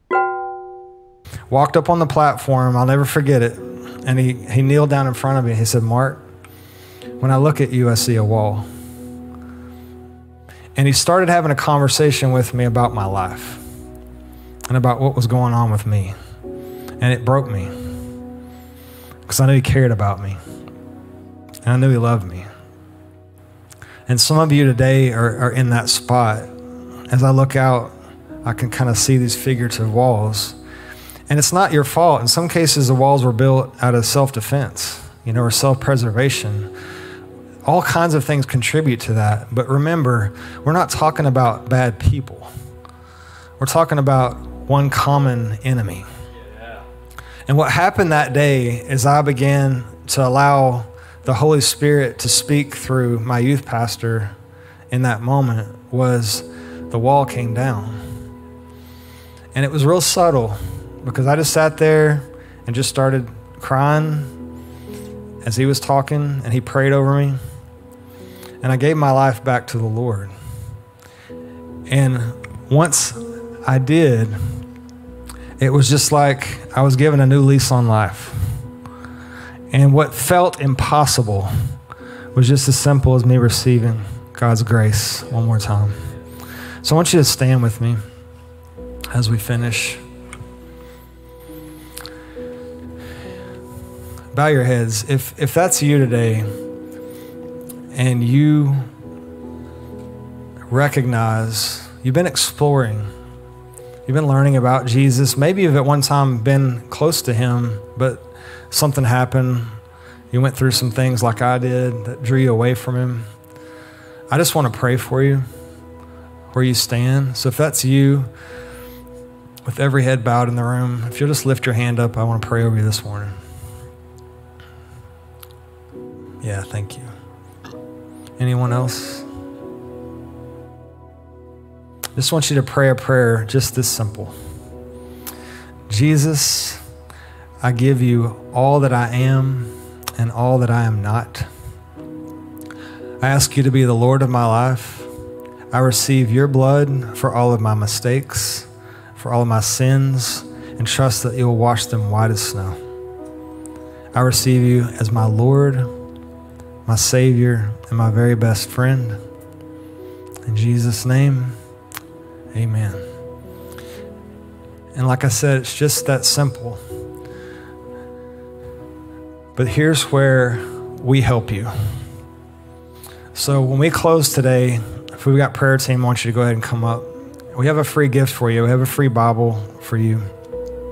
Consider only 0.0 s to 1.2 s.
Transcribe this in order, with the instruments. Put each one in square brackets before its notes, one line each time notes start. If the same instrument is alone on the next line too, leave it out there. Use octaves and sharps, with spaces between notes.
[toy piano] F#4 B4 G5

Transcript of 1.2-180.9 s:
walked up on the platform. I'll never forget it. And he, he kneeled down in front of me. He said, Mark, when I look at you, I see a wall. And he started having a conversation with me about my life and about what was going on with me. And it broke me because I knew he cared about me. And I knew he loved me. And some of you today are, are in that spot. As I look out, I can kind of see these figurative walls. And it's not your fault. In some cases, the walls were built out of self defense, you know, or self preservation. All kinds of things contribute to that. But remember, we're not talking about bad people, we're talking about one common enemy. And what happened that day is I began to allow the Holy Spirit to speak through my youth pastor in that moment was the wall came down. And it was real subtle because I just sat there and just started crying as he was talking and he prayed over me. And I gave my life back to the Lord. And once I did, it was just like I was given a new lease on life. And what felt impossible was just as simple as me receiving God's grace one more time. So I want you to stand with me as we finish. Bow your heads. If, if that's you today and you recognize you've been exploring, you've been learning about Jesus, maybe you've at one time been close to him, but something happened. You went through some things like I did that drew you away from him. I just want to pray for you where you stand. So if that's you, with every head bowed in the room, if you'll just lift your hand up, I want to pray over you this morning. Yeah, thank you. Anyone else? Just want you to pray a prayer just this simple. Jesus, I give you all that I am and all that I am not. I ask you to be the Lord of my life. I receive your blood for all of my mistakes, for all of my sins, and trust that you will wash them white as snow. I receive you as my Lord, my Savior, and my very best friend. In Jesus' name, amen. And like I said, it's just that simple. But here's where we help you. So when we close today, if we've got prayer team, I want you to go ahead and come up. We have a free gift for you. We have a free Bible for you.